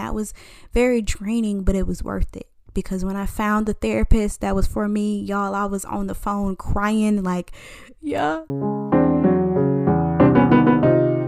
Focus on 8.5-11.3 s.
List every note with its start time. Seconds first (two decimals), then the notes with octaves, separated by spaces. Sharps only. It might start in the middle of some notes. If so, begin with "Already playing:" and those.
Already playing: C#3
8.61 G#3
8.92 E2 C4 D4
9.24 F#3
9.56 C#3
9.87 E2
10.20 C2 C4 D4
10.35 B3 C#4
10.50 D#3 B3
10.67 B3
10.83 C3 D#4 F4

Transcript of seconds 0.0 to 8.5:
that was very draining, but it was worth it because when I found the therapist that was for me, y'all, I was on the phone crying like, yeah,